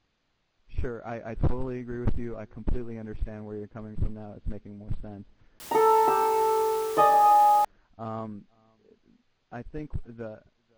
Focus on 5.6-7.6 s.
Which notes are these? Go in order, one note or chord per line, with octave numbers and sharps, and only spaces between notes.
A4 A#5
G4 E6
D5 D#5 G#5 D#6